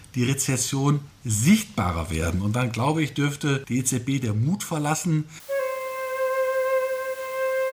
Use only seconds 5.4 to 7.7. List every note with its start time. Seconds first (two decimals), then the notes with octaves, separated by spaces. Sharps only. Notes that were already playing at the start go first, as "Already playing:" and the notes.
5.49 C#5
5.59 C5
7.17 C5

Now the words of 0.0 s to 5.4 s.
die Rezession sichtbarer werden. Und dann glaube ich, dürfte die EZB der Mut verlassen.